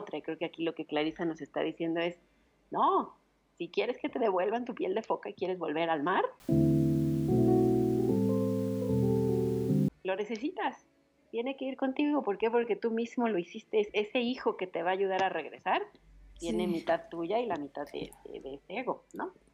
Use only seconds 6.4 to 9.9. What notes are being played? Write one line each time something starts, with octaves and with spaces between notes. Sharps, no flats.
E2 D3 A3 C4 E4
C2 B2 F#3 A3 C4 F#4
E4
F#4
G4
A2 G3 C4 A4
C5
B4
E2 B2 G3 C4 A4
G4
A4
F#4
D3 G3 C4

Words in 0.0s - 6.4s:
otra. Y creo que aquí lo que Clarisa nos está diciendo es, no, si quieres que te devuelvan tu piel de foca y quieres volver al mar,